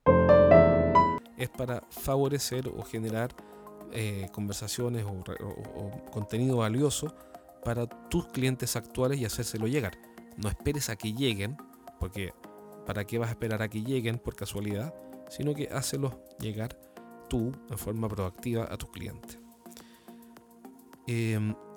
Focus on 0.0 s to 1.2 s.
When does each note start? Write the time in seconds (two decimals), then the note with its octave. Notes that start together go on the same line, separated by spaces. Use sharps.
0.06 F1 C5
0.29 D5
0.51 E2 E5
0.95 B5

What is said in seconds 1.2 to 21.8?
es para favorecer o generar eh, conversaciones o, contenido valioso para tus clientes actuales y hacérselo llegar. No esperes a que lleguen, porque ¿para qué vas a esperar a que lleguen por casualidad? Sino que hácelos llegar tú en forma proactiva a tus clientes. Em,